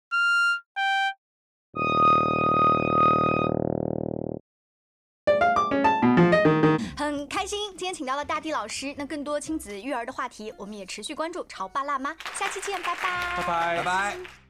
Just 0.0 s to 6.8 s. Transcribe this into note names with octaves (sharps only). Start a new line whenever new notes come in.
F6
G5
D#1 D#6
D5
F5
D6
C#4
A5
B2
F3
D#5
D#3
D#3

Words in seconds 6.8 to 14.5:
很开心，今天请到了大地老师，那更多亲子育儿的话题，我们也持续关注《潮爸辣妈》，下期见，拜拜，拜拜拜拜。